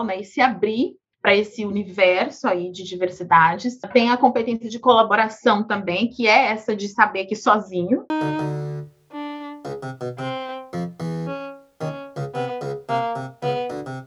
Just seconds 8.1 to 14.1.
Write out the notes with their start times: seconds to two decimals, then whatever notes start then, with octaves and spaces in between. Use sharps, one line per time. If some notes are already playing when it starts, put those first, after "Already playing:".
Already playing: D#4
8.21 D2 D3
8.39 D2 D3
9.12 D4
9.65 C#2 C#3
9.83 C3
10.01 B2
10.19 C3 C4
10.73 F2 F3
11.00 E2 E3
11.27 C#4
11.81 D#2 D#3 C#4
12.16 C#2 C#3
12.35 C3 B3
12.61 C#2 C#3
12.89 C3 A#3
13.16 C3
13.43 C#2 C#3 B3
13.70 D2 D3
13.86 C3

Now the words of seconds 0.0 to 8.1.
né, e se abrir para esse universo aí de diversidades. Tem a competência de colaboração também, que é essa de saber que sozinho